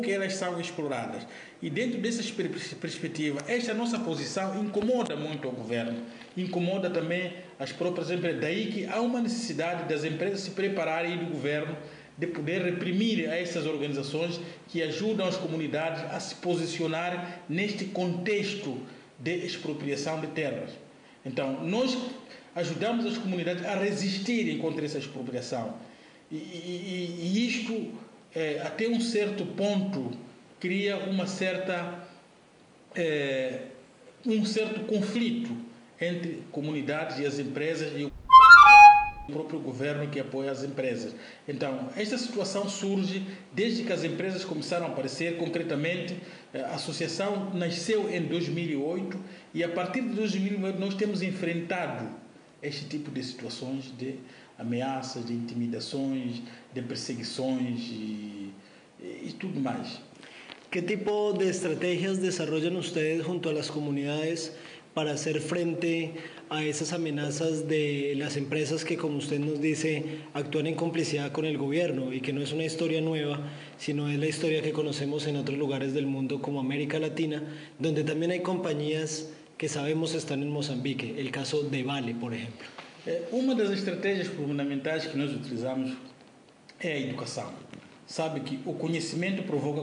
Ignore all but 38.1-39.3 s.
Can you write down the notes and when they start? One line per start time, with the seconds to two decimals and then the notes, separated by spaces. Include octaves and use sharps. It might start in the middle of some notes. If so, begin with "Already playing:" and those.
38.32 C6
38.40 E6
38.48 F6
38.57 D6
38.65 G#5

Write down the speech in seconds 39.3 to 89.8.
próprio governo que apoia as empresas. Então, esta situação surge desde que as empresas começaram a aparecer, concretamente, é, a associação nasceu em 2008 e a partir de 2008 nós temos enfrentado este tipo de situações de ameaças, de intimidações, de perseguições e, mais. ¿Qué tipo de estrategias desarrollan ustedes junto a las comunidades para hacer frente a esas amenazas de las empresas que, como usted nos dice, actúan en complicidad con el gobierno y que no es una historia nueva, sino es la historia que conocemos en otros lugares del mundo como América Latina, donde también hay compañías que sabemos están en Mozambique, el caso de Vale, por ejemplo. Eh, uma das estratégias fundamentais que nós utilizamos é a educação. Sabe que o conhecimento provoca